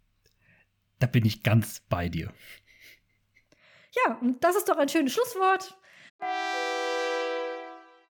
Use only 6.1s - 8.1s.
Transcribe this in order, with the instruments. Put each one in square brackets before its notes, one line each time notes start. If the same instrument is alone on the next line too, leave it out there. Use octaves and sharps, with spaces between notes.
[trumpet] E4 [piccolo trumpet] G4 [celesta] F#5
[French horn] B4